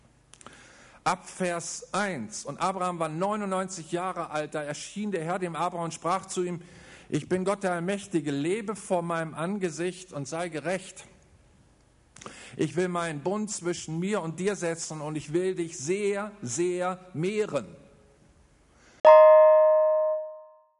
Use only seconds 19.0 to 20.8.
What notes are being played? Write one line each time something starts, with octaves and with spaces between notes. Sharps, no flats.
D#5 A#5 C6